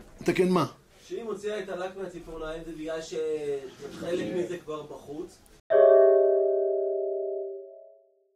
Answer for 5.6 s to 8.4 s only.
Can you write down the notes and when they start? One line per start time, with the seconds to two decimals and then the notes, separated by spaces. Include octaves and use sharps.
5.70 G4 G#4 C#5 D#5 E5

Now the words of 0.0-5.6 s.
תקן מה? שאם מוציאה את הלק מהציפורניים זה בגלל שחלק מזה כבר בחוץ,